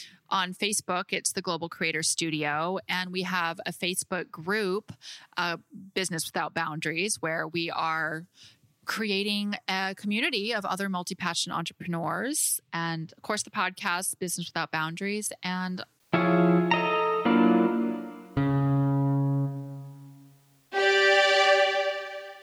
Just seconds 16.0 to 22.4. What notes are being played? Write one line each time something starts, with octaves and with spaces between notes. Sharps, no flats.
F3 E4 F4 G#4 C#5
A4 D#5 A#5
F#3 A#3 D4 E4 F4
C#3
G4 D5